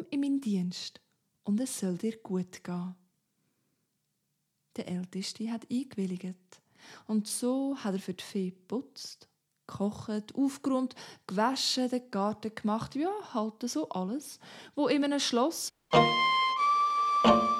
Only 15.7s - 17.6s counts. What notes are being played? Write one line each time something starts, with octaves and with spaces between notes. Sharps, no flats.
D#3 A#3 F4 A#4 C6
D6
A#1 A2 A3 D4 F4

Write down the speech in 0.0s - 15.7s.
in meinen Dienst und es soll dir gut gehen. Der Älteste hat eingewilligt und so hat er für die Fee geputzt gekocht, aufgeräumt, gewaschen, den Garten gemacht, ja, halt so alles, wo in einem Schloss